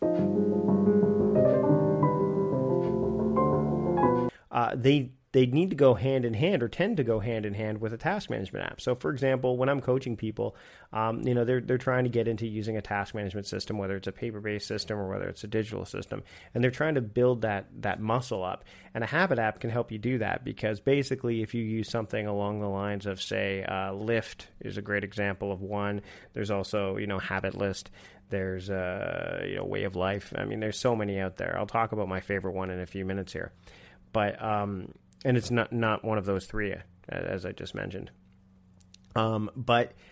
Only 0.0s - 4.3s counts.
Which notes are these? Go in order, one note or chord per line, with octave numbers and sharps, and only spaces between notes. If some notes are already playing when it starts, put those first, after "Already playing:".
F3 D#4 D#5
G2
G#3
F3
G2
G#3
G2
G#1
C3 D#5
D5
C3 C5
D4 D5
D#3
G3
D#3 B4 B5
G3
G3
C3
F3
D2
D2
D2
D3 C5 C6
D2
F3
F3
G#5
B2 B4 B5